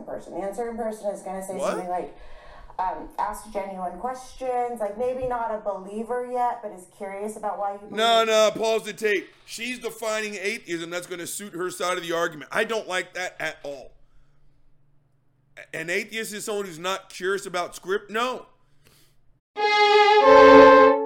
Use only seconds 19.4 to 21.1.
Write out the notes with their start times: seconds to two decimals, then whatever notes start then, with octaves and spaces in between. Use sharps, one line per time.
19.61 G#4
20.23 C#4 A4 C5